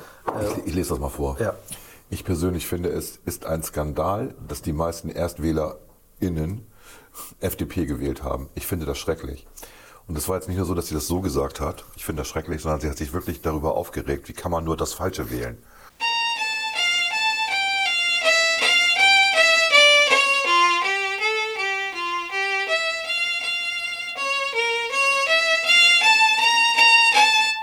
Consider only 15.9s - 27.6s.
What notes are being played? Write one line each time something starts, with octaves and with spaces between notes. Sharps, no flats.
A#5
A5
F5
A5
G5
F5
E5
F5
G5
E5
D5
C#5
F4
G4
A4
G4
F4
G4
E5
F5
F5
C#5
A#4
C#5
E5
F5
A5
A#5
A#5
A5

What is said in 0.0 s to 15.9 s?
Ich, ich lese das mal vor. Ja. Ich persönlich finde, es ist ein Skandal, dass die meisten ErstwählerInnen FDP gewählt haben. Ich finde das schrecklich. Und es war jetzt nicht nur so, dass sie das so gesagt hat, ich finde das schrecklich, sondern sie hat sich wirklich darüber aufgeregt, wie kann man nur das Falsche wählen.